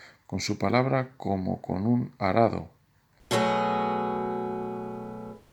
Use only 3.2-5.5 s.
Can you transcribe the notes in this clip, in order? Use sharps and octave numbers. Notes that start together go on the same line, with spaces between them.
B2 F#3 A3 B3 G#4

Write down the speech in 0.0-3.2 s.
con su palabra como con un arado